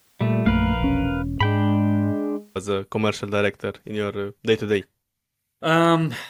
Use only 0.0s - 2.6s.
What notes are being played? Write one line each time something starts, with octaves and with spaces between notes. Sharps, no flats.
A#2 G3 A3
A#1 F#2 A3 A#3 A#4 B4 F5
E1 C#4
G#2 G#3 D4 G5 B5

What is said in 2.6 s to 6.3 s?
as a commercial director in your day to day? Um,